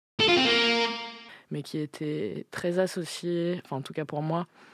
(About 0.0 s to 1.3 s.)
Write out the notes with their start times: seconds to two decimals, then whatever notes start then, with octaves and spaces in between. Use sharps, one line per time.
0.20 A4
0.28 F4
0.37 C4
0.45 A#3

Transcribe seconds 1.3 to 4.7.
mais qui était très associé, enfin, en tout cas pour moi,